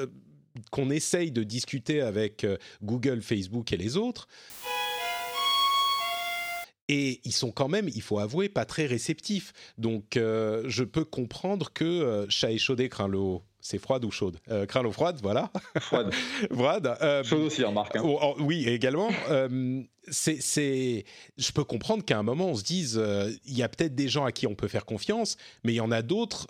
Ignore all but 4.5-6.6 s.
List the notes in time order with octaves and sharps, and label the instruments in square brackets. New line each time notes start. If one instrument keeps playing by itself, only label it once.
[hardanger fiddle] B4 G#5
B4 F5
C#6
F5